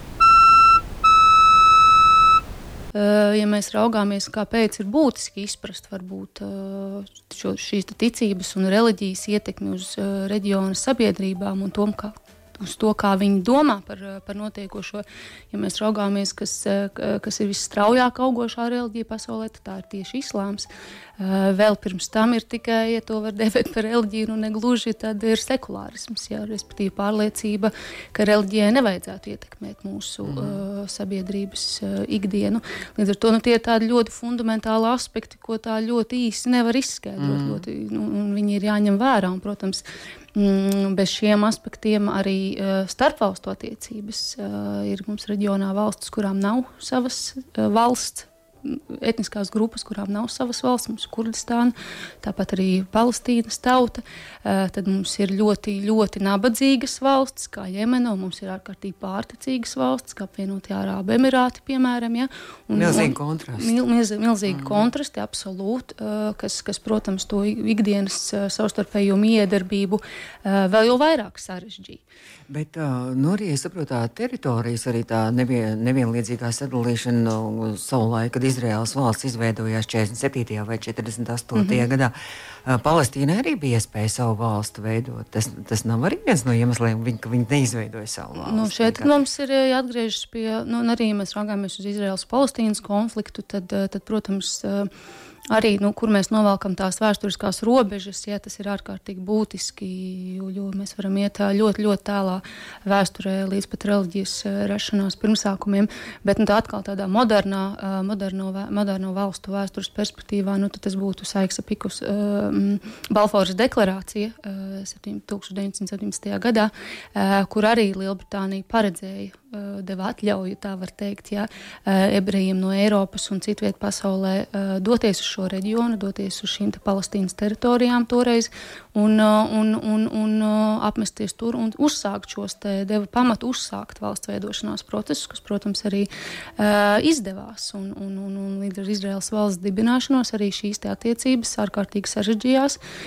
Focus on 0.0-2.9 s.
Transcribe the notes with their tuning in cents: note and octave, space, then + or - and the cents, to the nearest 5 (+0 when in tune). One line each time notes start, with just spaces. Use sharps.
E6 +30
E6 -15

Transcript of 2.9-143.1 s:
ja mēs raugāmies, kāpēc ir būtiski izprast varbūt šo, šīs ticības un reliģijas ietekmi uz reģiona sabiedrībām un tom, kā, uz to, kā viņi domā par, par notiekošo. Ja mēs raugāmies, kas, kas ir visstraujāk augošā reliģija pasaulē, tad tā ir tieši islāms. Vēl pirms tam ir tikai, ja to var devēt par reliģiju, nu negluži tad ir sekulārisms, jā, respektīvi pārliecība, ka reliģijai nevajadzētu ietekmēt mūsu mm. uh, sabiedrības uh, ikdienu. Līdz ar to nu, tie ir tādi ļoti fundamentāli aspekti, ko tā ļoti īsi nevar izskaidrot. Mm. Ļoti, nu, viņi ir jāņem vērā. Un, protams, mm, bez šiem aspektiem arī uh, starpvalstu attiecības uh, ir mums reģionā valstis, kurām nav savas uh, valsts etniskās grupas, kurām nav savas valsts, mums ir Kurdistāna, tāpat arī Palestīnas tauta. Tad mums ir ļoti, ļoti nabadzīgas valstis, kā Jemena, un mums ir ārkārtīgi pārticīgas valstis, kā apvienotie Arābu Emirāti, piemēram. Ja? Un, milzīgi kontrasti. Mil, milz, milzīgi mm. kontrasti, absolūti, kas, kas, protams, to ikdienas savstarpējo miedarbību vēl jau vairāk sarežģīja. Bet, nu, arī es saprotu, tā teritorijas arī tā nevien, nevienlīdzīgā sadalīšana nu, savu laiku, kad Izraels valsts izveidojās 47. vai 48. Mm -hmm. gadā, Palestīna arī bija iespēja savu valstu veidot. Tas, tas nav arī viens no iemesliem, viņi, ka viņi neizveidoja savu valsti. Nu, šeit nekā. mums ir jāatgriežas pie, nu, arī, mēs raugāmies uz Izraels-Palestīnas konfliktu, tad, tad protams, arī, nu, kur mēs novelkam tās vēsturiskās robežas, ja tas ir ārkārtīgi būtiski, jo, jo mēs varam iet ļoti, ļoti tālā vēsturē līdz pat reliģijas rašanās pirmsākumiem, bet nu, tā atkal tādā modernā, moderno, moderno valstu vēstures perspektīvā, nu, tas būtu Saiksa Pikus um, Balforas deklarācija uh, 1917. gadā, uh, kur arī Lielbritānija paredzēja deva atļauju, tā var teikt, ja, ebrejiem no Eiropas un citviet pasaulē eh, doties uz šo reģionu, doties uz šīm te Palestīnas teritorijām toreiz un, un, un, un apmesties tur un uzsākt šos te, deva pamatu uzsākt valsts veidošanās procesus, kas, protams, arī uh, izdevās. Un, un, un, un līdz ar Izraels valsts dibināšanos arī šīs attiecības ārkārtīgi sarežģījās,